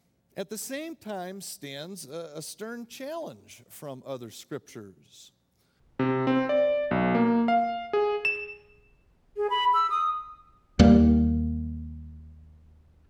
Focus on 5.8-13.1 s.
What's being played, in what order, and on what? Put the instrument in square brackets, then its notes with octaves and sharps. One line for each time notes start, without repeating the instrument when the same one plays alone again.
[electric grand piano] C3
C4
D5
B1
A#3
F5
G#4
E7
[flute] G#4
B5
E6
D#6
[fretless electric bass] D#2 G3 A#3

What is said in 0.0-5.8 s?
at the same time, stands a, a stern challenge from other scriptures.